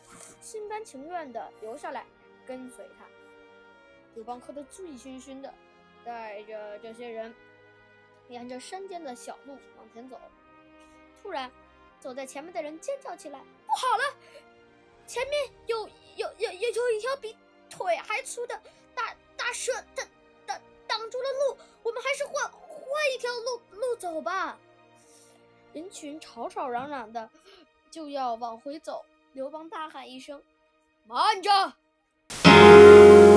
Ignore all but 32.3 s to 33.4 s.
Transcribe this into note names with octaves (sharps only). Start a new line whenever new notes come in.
F#2 G#3 F4